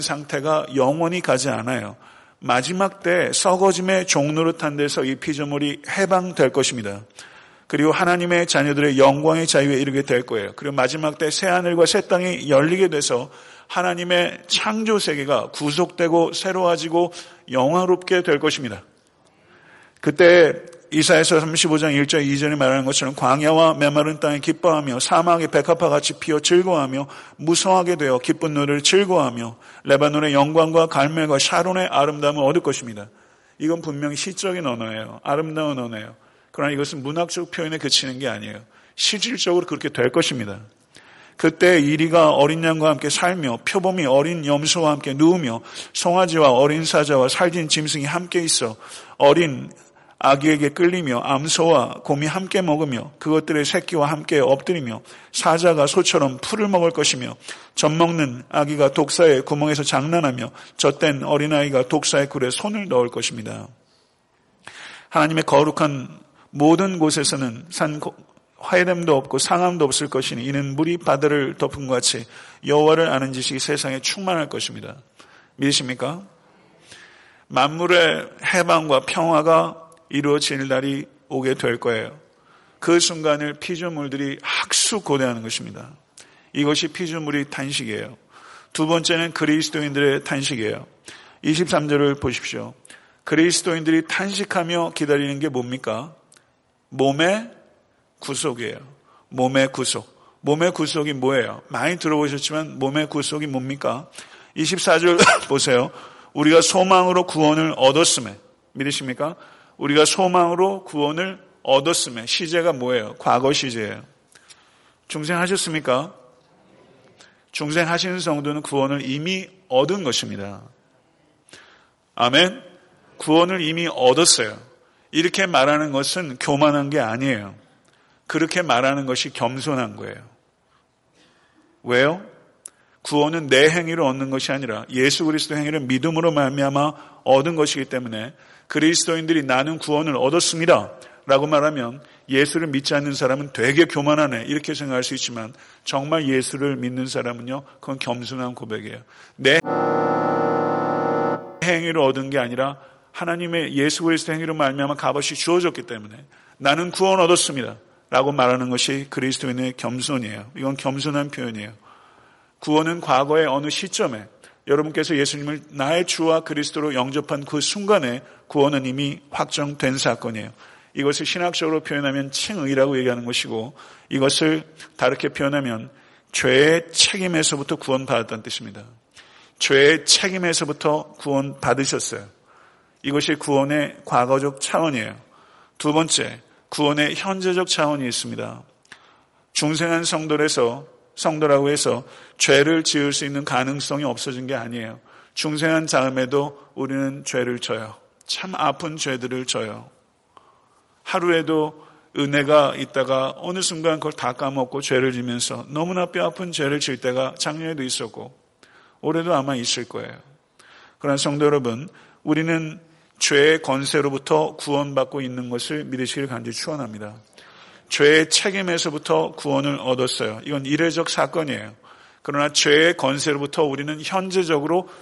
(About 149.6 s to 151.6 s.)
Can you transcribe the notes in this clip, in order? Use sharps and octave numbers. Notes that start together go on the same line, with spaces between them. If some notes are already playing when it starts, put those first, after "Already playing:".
A#2 D#3 F#3 B3 C4 D4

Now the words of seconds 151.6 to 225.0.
행위로 얻은 게 아니라 하나님의 예수 그리스도 행위로 말미암아 값없이 주어졌기 때문에 나는 구원 얻었습니다. 라고 말하는 것이 그리스도인의 겸손이에요. 이건 겸손한 표현이에요. 구원은 과거의 어느 시점에 여러분께서 예수님을 나의 주와 그리스도로 영접한 그 순간에 구원은 이미 확정된 사건이에요. 이것을 신학적으로 표현하면 칭의라고 얘기하는 것이고 이것을 다르게 표현하면 죄의 책임에서부터 구원받았다는 뜻입니다. 죄의 책임에서부터 구원 받으셨어요. 이것이 구원의 과거적 차원이에요. 두 번째, 구원의 현재적 차원이 있습니다. 중생한 성도에서 성도라고 해서 죄를 지을 수 있는 가능성이 없어진 게 아니에요. 중생한 다음에도 우리는 죄를 져요. 참 아픈 죄들을 져요. 하루에도 은혜가 있다가 어느 순간 그걸 다 까먹고 죄를 지면서 너무나 뼈 아픈 죄를 질 때가 작년에도 있었고 올해도 아마 있을 거예요. 그러나 성도 여러분, 우리는 죄의 권세로부터 구원받고 있는 것을 믿으시길 간절히 축원합니다. 죄의 책임에서부터 구원을 얻었어요. 이건 이례적 사건이에요. 그러나 죄의 권세로부터 우리는 현재적으로